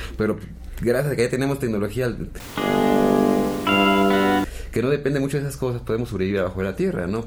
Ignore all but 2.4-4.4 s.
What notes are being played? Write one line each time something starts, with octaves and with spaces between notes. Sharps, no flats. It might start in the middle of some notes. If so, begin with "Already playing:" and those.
G1 G#3 D4 G#4
G2 E4 F5
B3 F#4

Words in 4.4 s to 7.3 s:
que no depende mucho de esas cosas, podemos sobrevivir abajo de la Tierra, ¿no?